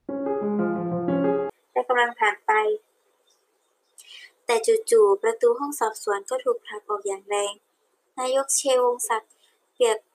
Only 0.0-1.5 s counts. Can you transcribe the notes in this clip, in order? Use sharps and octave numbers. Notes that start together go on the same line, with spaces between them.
C#4
G#4
G#3
F3
F3
F3
C#4
G#4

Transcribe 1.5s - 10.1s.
และกำลังผ่านไปแต่จู่ๆประตูห้องสอบสวนก็ถูกผลักออกอย่างแรงนายกเชวงศักดิ์เปียก